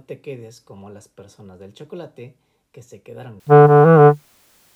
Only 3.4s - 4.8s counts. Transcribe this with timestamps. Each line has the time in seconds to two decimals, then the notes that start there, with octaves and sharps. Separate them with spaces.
3.49 D3
3.67 D3
3.85 E3
3.98 D3